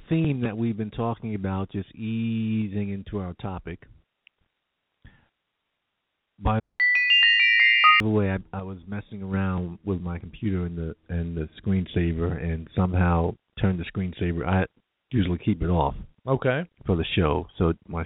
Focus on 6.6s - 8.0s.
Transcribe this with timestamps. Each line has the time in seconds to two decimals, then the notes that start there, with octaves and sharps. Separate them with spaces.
6.80 B6
6.95 D#7
7.10 F7
7.23 A#6
7.40 D7
7.60 C7
7.84 D#6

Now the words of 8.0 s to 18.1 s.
the way, I, I was messing around with my computer and the and the screensaver, and somehow turned the screensaver. I usually keep it off Okay. for the show, so my